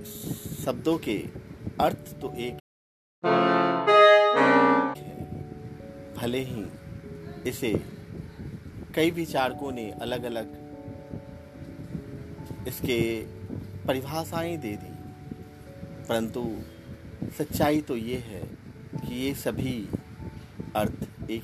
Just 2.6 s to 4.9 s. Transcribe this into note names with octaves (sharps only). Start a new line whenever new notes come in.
C#3 E3 F3 A3 E4 A4
G#4 D#5
C#3 G3 A#3 C4 D4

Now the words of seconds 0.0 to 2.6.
शब्दों के अर्थ तो एक